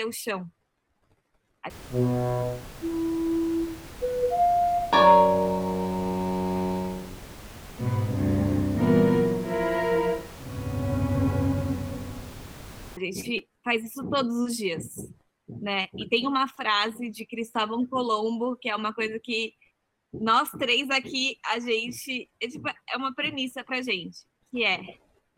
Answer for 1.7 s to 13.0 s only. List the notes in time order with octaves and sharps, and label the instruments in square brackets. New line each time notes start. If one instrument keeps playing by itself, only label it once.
[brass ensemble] B2
[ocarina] E4
B4
F5
[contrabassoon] F#2 [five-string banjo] A#4 C#5 D5
[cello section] G#2 B2 B3
D2 G2 C3
A#2 E3 G3 B3 A#4
F#3
F3 E4 A#4
[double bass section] F#1 D2 G#2 C3 B3 C#4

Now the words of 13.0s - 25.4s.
gente faz isso todos os dias, né? E tem uma frase de Cristóvão Colombo, que é uma coisa que nós três aqui, a gente. É, tipo, é uma premissa pra gente, que é